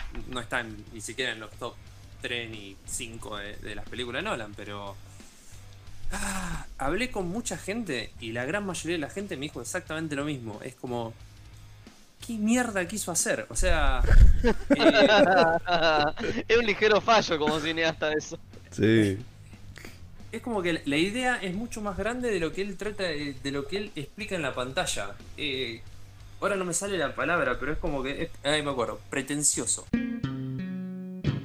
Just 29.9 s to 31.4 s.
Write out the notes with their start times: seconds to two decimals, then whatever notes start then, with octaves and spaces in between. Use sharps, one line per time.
29.94 A#3 C4
30.23 C3
30.59 F#3
31.24 A2 C#3 E3 G3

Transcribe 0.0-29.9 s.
no están ni siquiera en los top 3 ni 5 de, de las películas de Nolan, pero. Ah, hablé con mucha gente y la gran mayoría de la gente me dijo exactamente lo mismo. Es como. ¿Qué mierda quiso hacer? O sea. eh, es un ligero fallo como cineasta eso. Sí. es como que la idea es mucho más grande de lo que él trata de, de lo que él explica en la pantalla. Eh, ahora no me sale la palabra, pero es como que. Es, ay, me acuerdo, pretencioso.